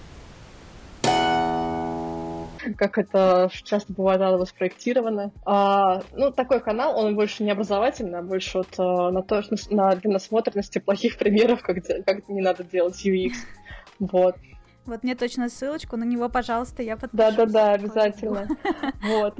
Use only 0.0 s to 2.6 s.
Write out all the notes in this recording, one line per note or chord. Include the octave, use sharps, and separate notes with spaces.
E2 F#5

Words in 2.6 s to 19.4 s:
Как это часто бывает надо спроектировано. А, ну, такой канал, он больше не образовательный, а больше вот на, то, на, для насмотренности плохих примеров, как, как не надо делать UX. Вот. Вот мне точно ссылочку на него, пожалуйста, я подпишу. Да-да-да, обязательно. Вот.